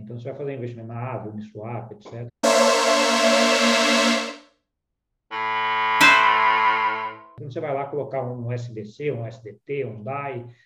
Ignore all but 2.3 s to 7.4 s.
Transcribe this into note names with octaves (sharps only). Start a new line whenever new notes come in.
A#3 D4 C5 C#5 E5
A2
E4 B4 C5